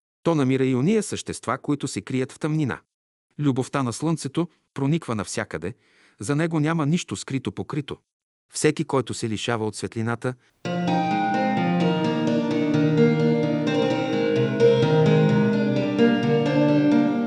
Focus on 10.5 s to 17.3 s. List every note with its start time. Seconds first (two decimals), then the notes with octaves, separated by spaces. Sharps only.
10.65 F3
10.87 D#4 G5
11.11 G#3
11.34 C4
11.57 F3
11.80 D#3 A#4
12.04 A#3
12.27 D4
12.51 D#3
12.74 D#3
12.97 A#3
13.19 D4
13.43 D#3
13.67 C4 C5
13.74 A#4
13.82 G#4
13.90 D#3 A#4
14.13 G#3
14.36 C3
14.60 C4 A#4
14.82 D#3
15.06 G#3
15.29 C3
15.53 D4
15.76 G3
15.98 A#3
16.23 D3
16.46 D4 C5
16.68 G3
16.91 A#3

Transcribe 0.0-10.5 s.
То намира и уния същества, които се крият в тъмнина. Любовта на слънцето прониква навсякъде, за него няма нищо скрито покрито. Всеки, който се лишава от светлината